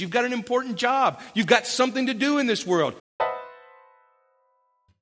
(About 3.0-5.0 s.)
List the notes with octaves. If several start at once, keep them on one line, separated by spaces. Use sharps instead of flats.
B4 C5 D#5 E5 F#5 A5